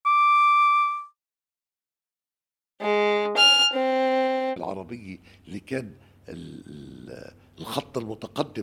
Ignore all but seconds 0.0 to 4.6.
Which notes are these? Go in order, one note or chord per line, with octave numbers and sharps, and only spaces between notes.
D6
G#3
G#5 F6
C4